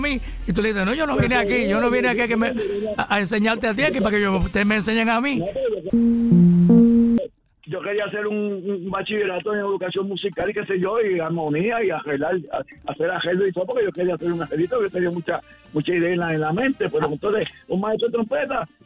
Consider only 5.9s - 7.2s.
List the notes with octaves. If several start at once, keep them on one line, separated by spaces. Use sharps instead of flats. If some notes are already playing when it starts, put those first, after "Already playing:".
A#3
F3
A#3